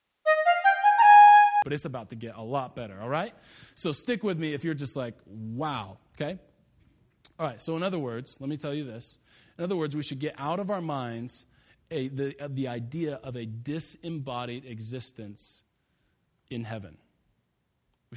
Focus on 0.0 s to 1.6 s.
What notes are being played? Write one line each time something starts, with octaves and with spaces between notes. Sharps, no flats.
D#5
F5
G5
G#5
A#5
G#5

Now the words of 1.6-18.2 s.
but it's about to get a lot better, all right? So stick with me if you're just like, wow, okay? All right, so in other words, let me tell you this. In other words, we should get out of our minds a, the, the idea of a disembodied existence in heaven. We